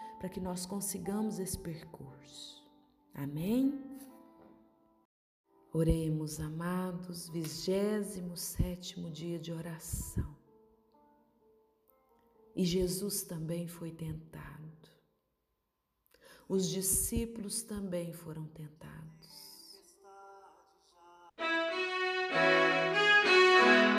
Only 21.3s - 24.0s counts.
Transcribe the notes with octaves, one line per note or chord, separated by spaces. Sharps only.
E4
F#4
E3 C#4 E4 F#4
G#4
F#4
G#3 B3 E4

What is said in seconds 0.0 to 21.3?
para que nós consigamos esse percurso. Amém? Oremos, amados, vigésimo sétimo dia de oração. E Jesus também foi tentado. Os discípulos também foram tentados.